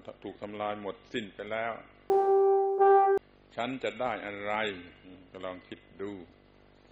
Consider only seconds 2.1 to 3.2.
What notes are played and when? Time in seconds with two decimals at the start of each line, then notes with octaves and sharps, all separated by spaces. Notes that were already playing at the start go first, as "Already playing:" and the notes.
Already playing: G4
2.79 G4